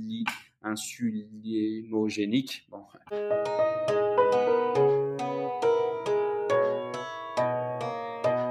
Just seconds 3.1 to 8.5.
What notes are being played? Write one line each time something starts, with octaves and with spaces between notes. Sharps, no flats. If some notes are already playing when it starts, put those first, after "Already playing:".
Already playing: G#3
D#5
D#4
D#5
G#3 D#5
B4
B3
A#4
C#3 G#4
B3
E4 A#4
G#3
B2 C#5
E4
B2 D#5
A#3
B2 D#5